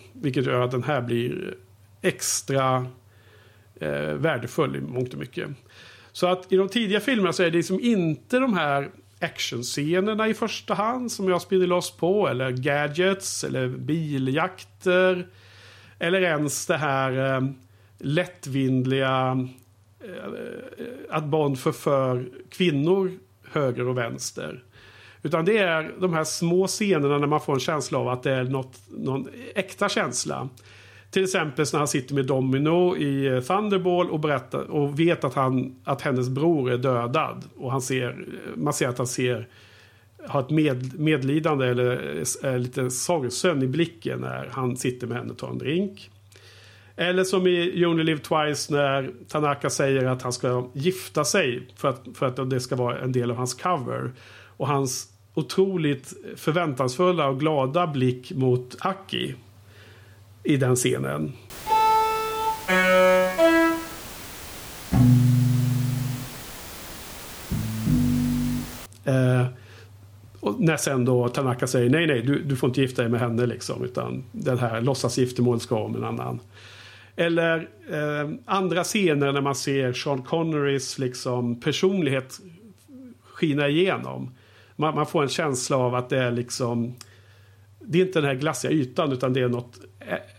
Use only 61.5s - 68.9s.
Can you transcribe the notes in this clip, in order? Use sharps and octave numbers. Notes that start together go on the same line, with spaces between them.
A4
F#3
E4
B2 D3
A2
G1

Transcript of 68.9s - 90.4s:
Eh, och när sen då Tanaka säger nej, nej, du, du får inte gifta dig med henne liksom. Utan den här låtsasgiftermålet ska om en annan. Eller eh, andra scener när man ser Sean Connerys liksom personlighet skina igenom. Man, man, får en känsla av att det är liksom... Det är inte den här glassiga ytan utan det är något eh,